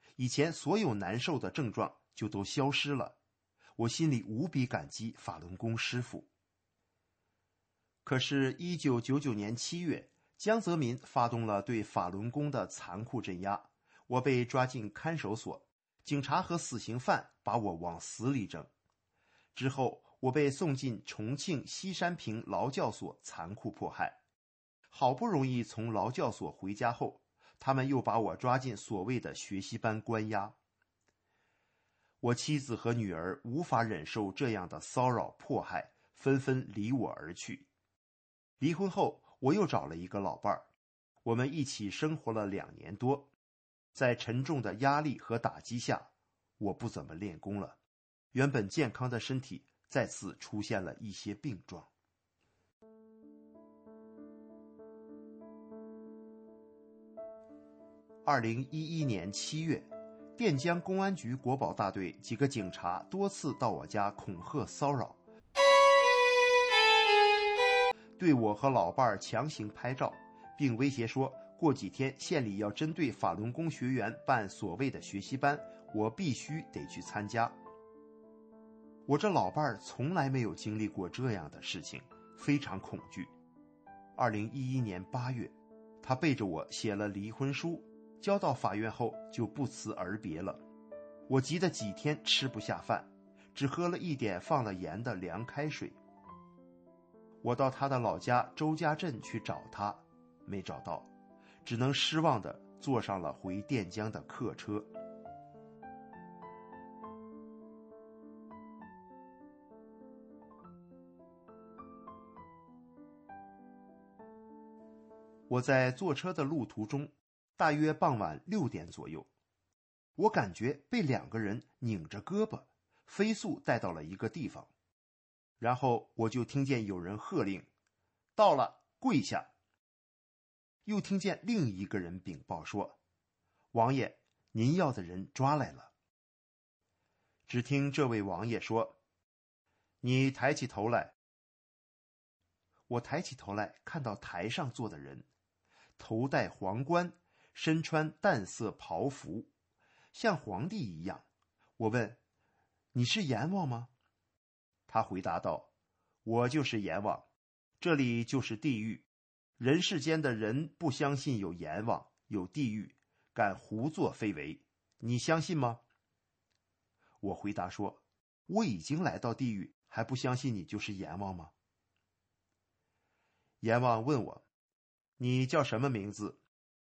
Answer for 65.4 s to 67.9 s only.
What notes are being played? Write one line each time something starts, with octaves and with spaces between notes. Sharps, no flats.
C#5 B5
B4
A4 G#5
G#4
B4 G5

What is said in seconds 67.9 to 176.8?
对我和老伴儿强行拍照。并威胁说过几天县里要针对法轮功学员办所谓的学习班，我必须得去参加。我这老伴儿从来没有经历过这样的事情，非常恐惧。二零一一年八月，他背着我写了离婚书，交到法院后就不辞而别了。我急得几天吃不下饭，只喝了一点放了盐的凉开水。我到他的老家周家镇去找他。没找到，只能失望的坐上了回垫江的客车。我在坐车的路途中，大约傍晚六点左右，我感觉被两个人拧着胳膊，飞速带到了一个地方，然后我就听见有人喝令：“到了，跪下。”又听见另一个人禀报说：“王爷，您要的人抓来了。”只听这位王爷说：“你抬起头来。”我抬起头来，看到台上坐的人，头戴皇冠，身穿淡色袍服，像皇帝一样。我问：“你是阎王吗？”他回答道：“我就是阎王，这里就是地狱。”人世间的人不相信有阎王有地狱，敢胡作非为，你相信吗？我回答说：“我已经来到地狱，还不相信你就是阎王吗？”阎王问我：“你叫什么名字？”